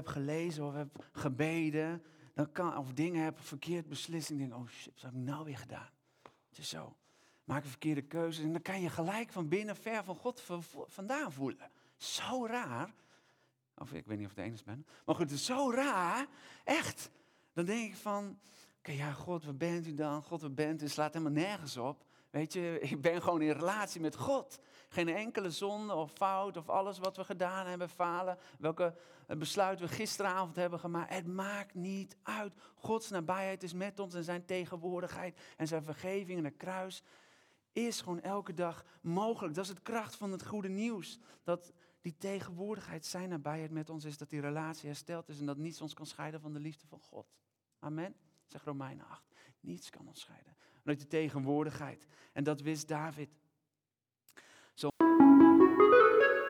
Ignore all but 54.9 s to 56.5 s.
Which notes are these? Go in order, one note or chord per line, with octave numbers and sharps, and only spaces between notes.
E4
C#4
E4
F#4
G#4
B4
A4
C#5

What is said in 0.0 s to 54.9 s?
heb gelezen of heb gebeden, dan kan, of dingen heb verkeerd beslist. Ik denk, oh shit, wat heb ik nou weer gedaan? Het is zo. Maak een verkeerde keuze en dan kan je gelijk van binnen ver van God vandaan voelen. Zo raar. Of ik weet niet of ik de enige ben. Maar goed, het is zo raar. Echt. Dan denk ik van, oké, ja, God, waar bent u dan? God, waar bent u? Het slaat helemaal nergens op. Weet je, ik ben gewoon in relatie met God. Geen enkele zonde of fout of alles wat we gedaan hebben, falen. Welke besluit we gisteravond hebben gemaakt. Het maakt niet uit. Gods nabijheid is met ons en zijn tegenwoordigheid en zijn vergeving en het kruis is gewoon elke dag mogelijk. Dat is het kracht van het goede nieuws. Dat die tegenwoordigheid, zijn nabijheid met ons is, dat die relatie hersteld is en dat niets ons kan scheiden van de liefde van God. Amen. Zegt Romeinen 8. Niets kan ons scheiden. Vanuit de tegenwoordigheid. En dat wist David. Zo